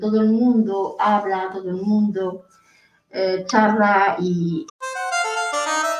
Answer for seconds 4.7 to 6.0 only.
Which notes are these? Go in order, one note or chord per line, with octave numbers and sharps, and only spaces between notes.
C5
F#5
F5
A4
F5
D4
D#4
E5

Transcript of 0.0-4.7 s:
todo el mundo habla, todo el mundo eh, charla y